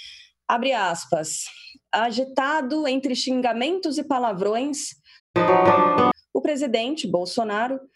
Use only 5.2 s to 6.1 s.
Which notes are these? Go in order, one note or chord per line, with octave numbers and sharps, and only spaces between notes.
F3 D#4 B4
F#3
F3 D4
B3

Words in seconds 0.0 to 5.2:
Abre aspas. Agitado entre xingamentos e palavrões,